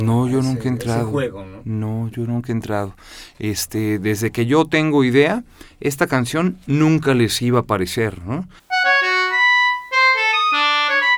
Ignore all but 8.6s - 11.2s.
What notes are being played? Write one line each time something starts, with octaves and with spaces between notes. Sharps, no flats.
F#5
C#5
F#4
B5
C5
A4
D#6
D4
C#5
B5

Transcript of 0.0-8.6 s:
No, yo ese- nunca he entrado. juego, ¿no? No, yo nunca he entrado. Este, desde que yo tengo idea, esta canción nunca les iba a parecer, ¿no?